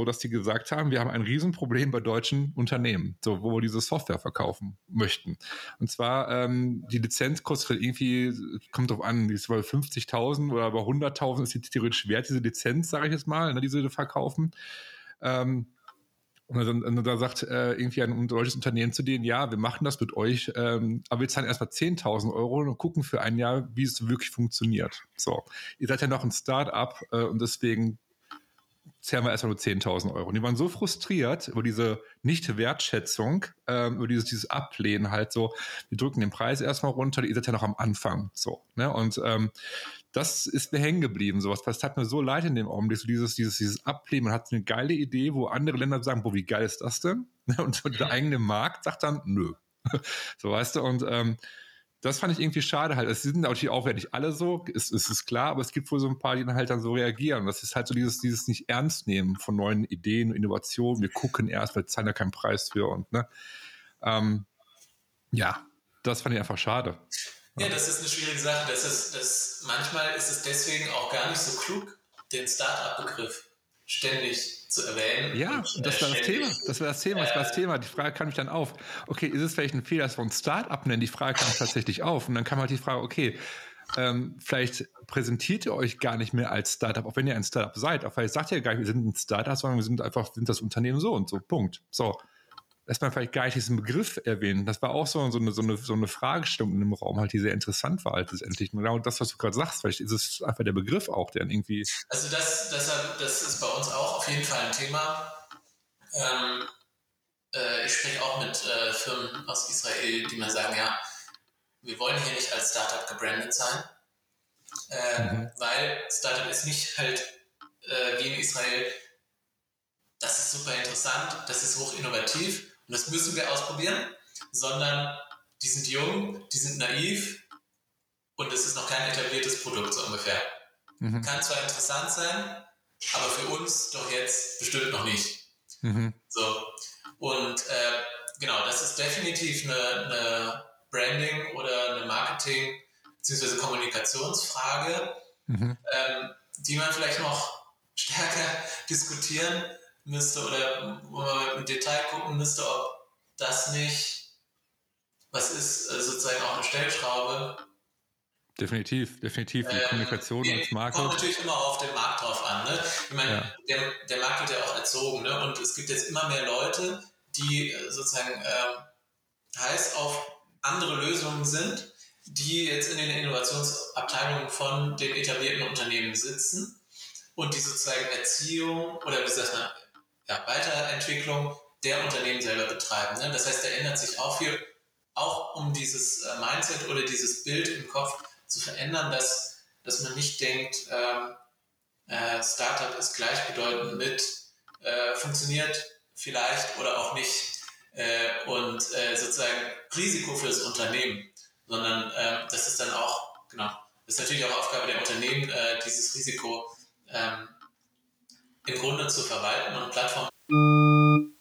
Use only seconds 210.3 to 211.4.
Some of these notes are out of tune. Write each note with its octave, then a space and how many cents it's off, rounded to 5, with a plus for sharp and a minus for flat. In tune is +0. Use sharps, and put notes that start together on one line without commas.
D3 +30 D#6 -40